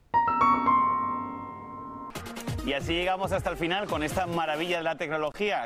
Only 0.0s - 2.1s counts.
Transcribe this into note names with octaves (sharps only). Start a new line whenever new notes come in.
A#5
E6
C#6
C#6
C6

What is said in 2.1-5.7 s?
Y así llegamos hasta el final con esta maravilla de la tecnología.